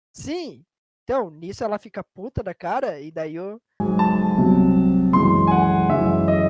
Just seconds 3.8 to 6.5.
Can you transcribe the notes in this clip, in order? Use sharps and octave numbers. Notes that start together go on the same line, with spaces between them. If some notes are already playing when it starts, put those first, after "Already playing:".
Already playing: G#2 F#3 G#5
A5
C2 C3 F#3
F#2 E3 G#3 C6
G#5
F#5
F#2 E3 G#3 E5
D#5